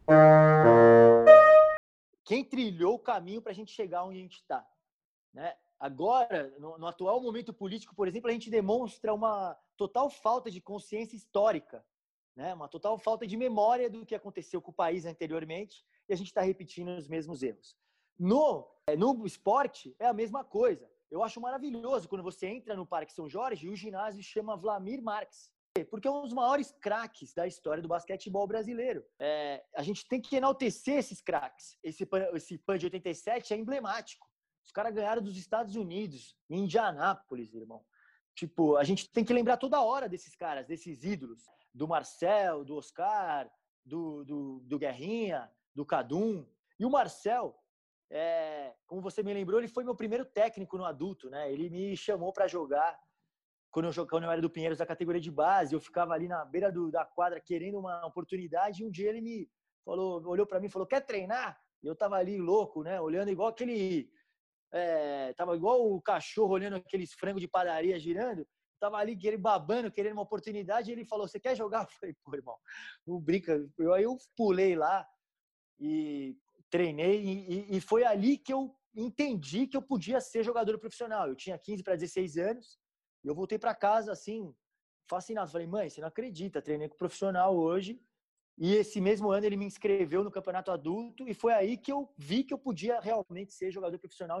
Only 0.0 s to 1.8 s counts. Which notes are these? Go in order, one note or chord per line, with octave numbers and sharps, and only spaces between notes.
D#3
A#2
D#5